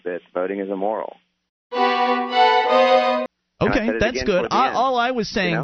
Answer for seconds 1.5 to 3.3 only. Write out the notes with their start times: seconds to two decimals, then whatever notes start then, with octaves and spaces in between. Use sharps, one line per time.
1.73 B3 F#4 G4 B4
2.30 A4 B4 F#5 B5
2.66 B3 C5 D#5 D#6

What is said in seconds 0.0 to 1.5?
that voting is immoral.